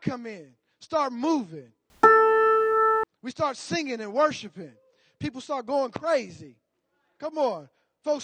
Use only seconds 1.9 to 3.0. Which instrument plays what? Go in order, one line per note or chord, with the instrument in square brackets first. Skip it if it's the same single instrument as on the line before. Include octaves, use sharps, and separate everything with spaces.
[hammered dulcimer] A4